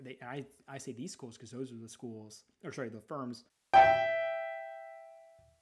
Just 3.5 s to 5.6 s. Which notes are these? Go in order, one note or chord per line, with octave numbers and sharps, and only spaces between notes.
E5 G5